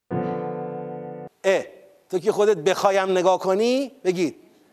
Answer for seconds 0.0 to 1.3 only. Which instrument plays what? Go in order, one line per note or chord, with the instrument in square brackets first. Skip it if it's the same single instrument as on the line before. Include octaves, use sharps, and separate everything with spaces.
[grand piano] D3 F3 B3